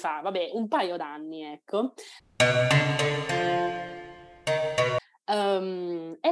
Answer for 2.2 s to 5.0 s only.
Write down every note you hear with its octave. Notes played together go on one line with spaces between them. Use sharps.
B2
D3
D3
F3
D#3
B2